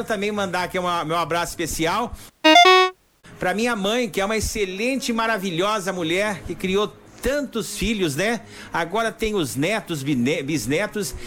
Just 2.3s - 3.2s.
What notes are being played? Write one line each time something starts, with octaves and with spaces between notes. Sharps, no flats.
D#4
F5
F#4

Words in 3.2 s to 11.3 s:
para minha mãe, que é uma excelente, maravilhosa mulher que criou tantos filhos, né? Agora tem os netos, bisnetos.